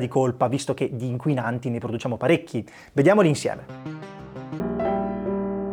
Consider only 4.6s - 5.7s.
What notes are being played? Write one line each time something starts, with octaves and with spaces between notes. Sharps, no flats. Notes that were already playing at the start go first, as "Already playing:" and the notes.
Already playing: A#1 G3
E5
G3 G5
G3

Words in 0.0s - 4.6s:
di colpa, visto che di inquinanti ne produciamo parecchi. Vediamoli insieme.